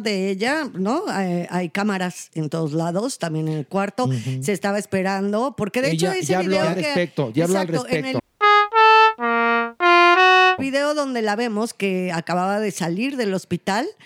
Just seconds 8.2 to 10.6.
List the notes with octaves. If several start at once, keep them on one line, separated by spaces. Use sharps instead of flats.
G#4
A4
A#3
F4
F#4